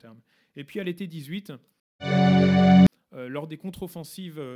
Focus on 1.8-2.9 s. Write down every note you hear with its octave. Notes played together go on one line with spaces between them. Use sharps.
F#2 C#3 F#3 D5 F#5